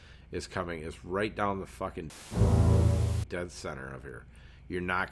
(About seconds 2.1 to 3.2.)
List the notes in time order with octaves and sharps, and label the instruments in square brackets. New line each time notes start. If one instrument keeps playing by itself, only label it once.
[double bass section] A1 E2 G2 A#2